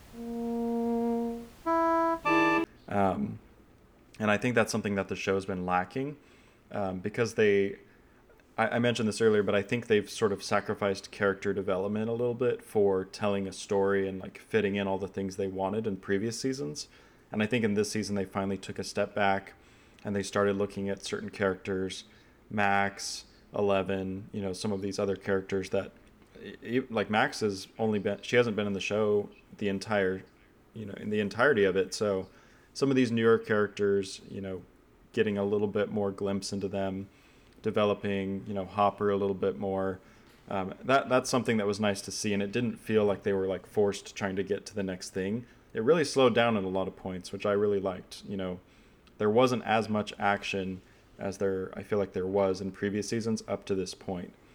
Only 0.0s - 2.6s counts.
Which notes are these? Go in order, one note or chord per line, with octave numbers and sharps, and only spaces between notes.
A#3
E4
D#3 E4 G#4 D5 A5 D6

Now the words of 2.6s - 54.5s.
Um, and I think that's something that the show's been lacking um, because they. I, I mentioned this earlier, but I think they've sort of sacrificed character development a little bit for telling a story and like fitting in all the things they wanted in previous seasons. And I think in this season they finally took a step back and they started looking at certain characters, Max, Eleven, you know, some of these other characters that like Max has only been she hasn't been in the show the entire you know in the entirety of it so some of these newer characters, you know, getting a little bit more glimpse into them, developing you know Hopper a little bit more. Um, that that's something that was nice to see, and it didn't feel like they were like forced trying to get to the next thing. It really slowed down at a lot of points, which I really liked. You know, there wasn't as much action as there I feel like there was in previous seasons up to this point.